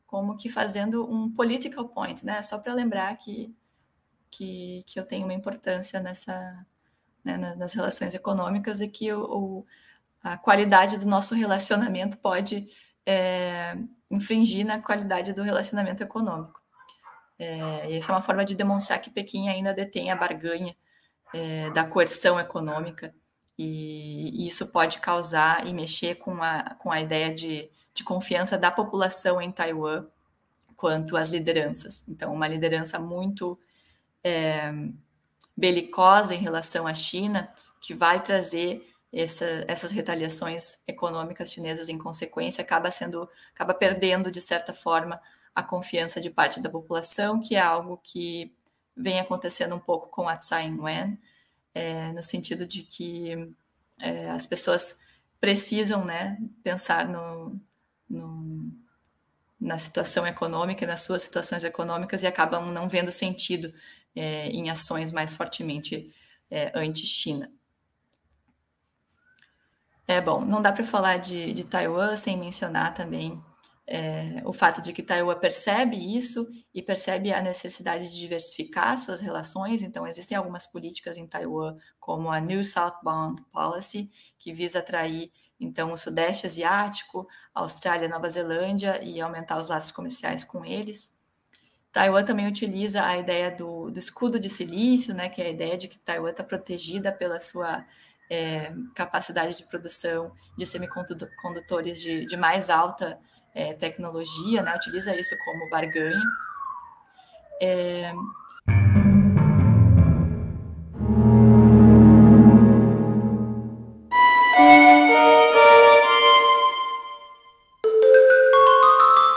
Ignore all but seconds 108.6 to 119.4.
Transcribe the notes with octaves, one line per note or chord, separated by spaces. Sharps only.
G2 A#2
F#1 G3 G#3
D3 D#3 F#3 G#3
F2 A2 C4
F#1 D#2 E3
D#2 A#2 D#3 G#3 A3
B5
D4 F#5
A#4 D#5
A#4 D5
C6
A4
C5
G6
F#6
C#6
C6
D#6
E6
D6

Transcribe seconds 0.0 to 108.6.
como que fazendo um political point, né? Só para lembrar que, que, que eu tenho uma importância nessa, né, nas relações econômicas e que o, o, a qualidade do nosso relacionamento pode é, infringir na qualidade do relacionamento econômico. É, essa é uma forma de demonstrar que Pequim ainda detém a barganha é, da coerção econômica e, isso pode causar e mexer com a, com a ideia de, de confiança da população em Taiwan quanto às lideranças. Então, uma liderança muito é, belicosa em relação à China, que vai trazer essa, essas retaliações econômicas chinesas em consequência, acaba sendo, acaba perdendo de certa forma a confiança de parte da população, que é algo que vem acontecendo um pouco com a Tsai Ing-wen, é, no sentido de que é, as pessoas precisam né, pensar no, no, na situação econômica, nas suas situações econômicas e acabam não vendo sentido é, em ações mais fortemente é, anti-China. É bom, não dá para falar de, de Taiwan sem mencionar também é, o fato de que Taiwan percebe isso e percebe a necessidade de diversificar suas relações. Então, existem algumas políticas em Taiwan, como a New Southbound Policy, que visa atrair então o Sudeste Asiático, Austrália, Nova Zelândia e aumentar os laços comerciais com eles. Taiwan também utiliza a ideia do, do escudo de silício, né, que é a ideia de que Taiwan está protegida pela sua é, capacidade de produção de semicondutores de, de mais alta é, tecnologia, né, utiliza isso como barganha. É,